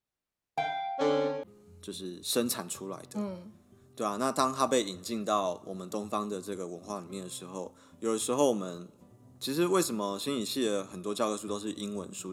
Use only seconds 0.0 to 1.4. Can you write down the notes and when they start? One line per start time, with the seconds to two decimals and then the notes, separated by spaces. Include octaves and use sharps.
0.57 F5 G5
0.99 D3 C4 C#4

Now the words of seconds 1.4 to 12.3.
就是生产出来的。嗯。对啊，那当它被引进到我们东方的这个文化里面的时候，有的时候我们。其实为什么心理系的很多教科书都是英文书？